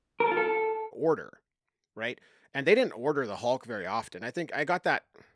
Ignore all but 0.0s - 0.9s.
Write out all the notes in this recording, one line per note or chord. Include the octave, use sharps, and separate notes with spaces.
A#4
A4
F4
A4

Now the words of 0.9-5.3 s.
order, right? And they didn't order the Hulk very often. I think I got that